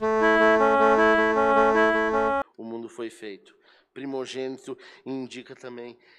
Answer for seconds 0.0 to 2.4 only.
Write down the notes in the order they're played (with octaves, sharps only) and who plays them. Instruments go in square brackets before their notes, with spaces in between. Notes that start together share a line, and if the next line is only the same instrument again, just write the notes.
[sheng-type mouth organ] A3
E4
A3
C#4
A3
E4
A3
C#4
A3
E4
A3
C#4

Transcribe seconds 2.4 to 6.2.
o mundo foi feito primogênito indica também